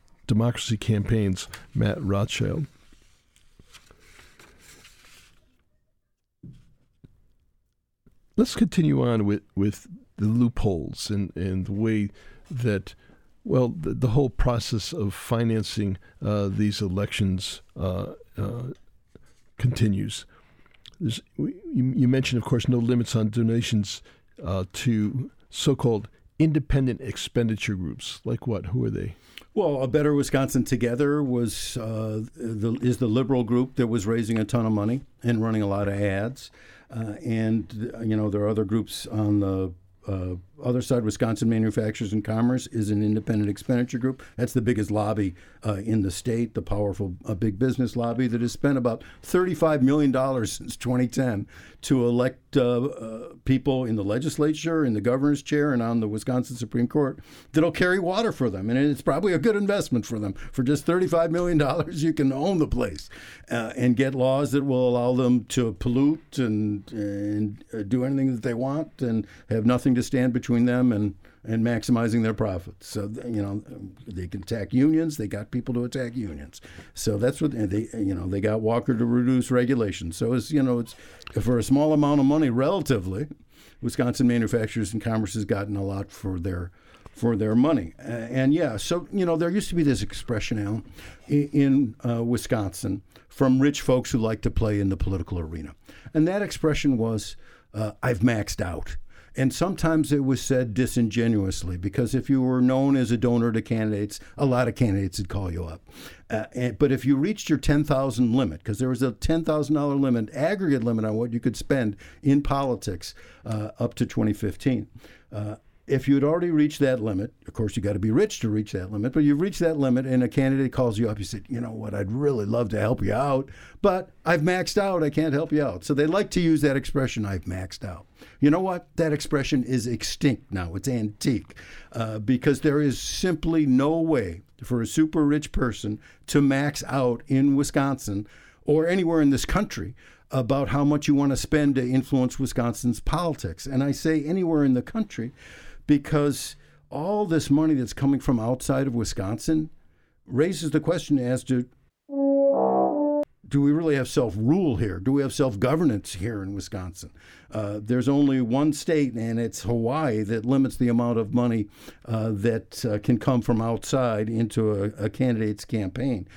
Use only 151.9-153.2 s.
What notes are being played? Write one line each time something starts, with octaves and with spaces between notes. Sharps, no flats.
C#4
C2
D4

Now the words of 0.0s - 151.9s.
Democracy Campaign's Matt Rothschild. Let's continue on with, with the loopholes and, and the way that, well, the, the whole process of financing uh, these elections uh, uh, continues. You, you, mentioned, of course, no limits on donations uh, to so called independent expenditure groups. Like what? Who are they? Well, a Better Wisconsin Together was uh, the, is the liberal group that was raising a ton of money and running a lot of ads. Uh, and you know there are other groups on the uh, other side, Wisconsin Manufacturers and Commerce is an independent expenditure group. That's the biggest lobby uh, in the state, the powerful uh, big business lobby that has spent about $35 million since 2010 to elect uh, uh, people in the legislature, in the governor's chair, and on the Wisconsin Supreme Court that'll carry water for them. And it's probably a good investment for them. For just $35 million, you can own the place uh, and get laws that will allow them to pollute and, and uh, do anything that they want and have nothing to stand between them and and maximizing their profits. So you know they can attack unions. They got people to attack unions. So that's what they you know they got Walker to reduce regulation. So it's you know it's for a small amount of money relatively, Wisconsin Manufacturers and Commerce has gotten a lot for their for their money. And yeah, so you know there used to be this expression now in uh, Wisconsin from rich folks who like to play in the political arena, and that expression was, uh, "I've maxed out." And sometimes it was said disingenuously because if you were known as a donor to candidates, a lot of candidates would call you up. Uh, and, but if you reached your 10,000 limit, because there was a $10,000 limit, aggregate limit on what you could spend in politics uh, up to 2015. Uh, if you had already reached that limit, of course, you got to be rich to reach that limit, but you've reached that limit and a candidate calls you up, you said, you know what, I'd really love to help you out, but I've maxed out, I can't help you out. So they like to use that expression, I've maxed out. You know what? That expression is extinct now, it's antique, uh, because there is simply no way for a super rich person to max out in Wisconsin or anywhere in this country about how much you want to spend to influence Wisconsin's politics. And I say anywhere in the country because all this money that's coming from outside of Wisconsin raises the question as to